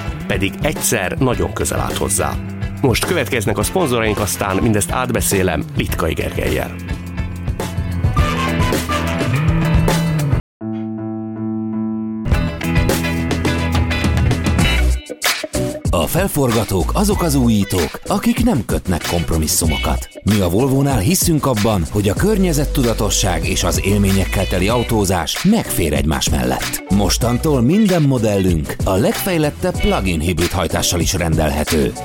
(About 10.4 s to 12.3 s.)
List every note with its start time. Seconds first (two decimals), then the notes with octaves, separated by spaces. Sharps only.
10.61 A2
10.98 A2
11.36 A2
11.73 A2